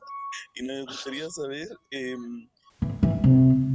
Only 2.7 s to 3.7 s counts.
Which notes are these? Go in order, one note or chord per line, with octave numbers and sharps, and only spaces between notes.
E3
E3
C3